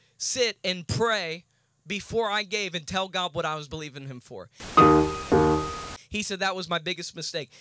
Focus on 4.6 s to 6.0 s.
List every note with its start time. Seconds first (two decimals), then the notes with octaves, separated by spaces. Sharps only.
4.77 D#2 D#3 D#6
5.32 D#2 D#3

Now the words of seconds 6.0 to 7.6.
He said that was my biggest mistake.